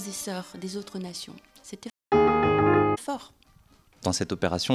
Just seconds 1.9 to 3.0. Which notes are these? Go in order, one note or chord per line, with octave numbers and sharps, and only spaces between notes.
D#2 G#4
D#3 G#4
G#1 G#4
G#2 G#4
F4
G#4